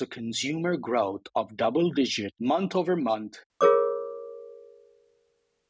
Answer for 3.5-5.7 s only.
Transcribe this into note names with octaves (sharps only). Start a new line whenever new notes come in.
F4 G#4 A#4 C#5 D6